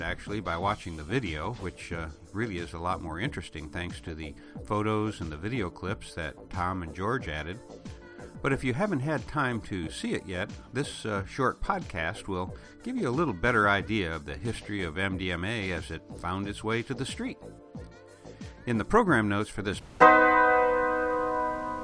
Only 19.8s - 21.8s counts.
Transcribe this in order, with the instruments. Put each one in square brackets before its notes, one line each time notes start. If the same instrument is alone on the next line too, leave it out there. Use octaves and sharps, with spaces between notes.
[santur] B3 D#4 B4 C5